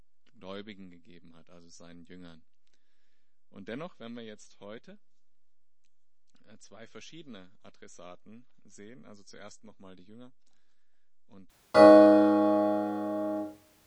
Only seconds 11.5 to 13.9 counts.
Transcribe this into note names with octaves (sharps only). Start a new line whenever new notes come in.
G#2 C#4 B4 D#5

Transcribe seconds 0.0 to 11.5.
Gläubigen gegeben hat, also seinen Jüngern. Und dennoch, wenn wir jetzt heute äh, zwei verschiedene Adressaten sehen, also zuerst nochmal die Jünger und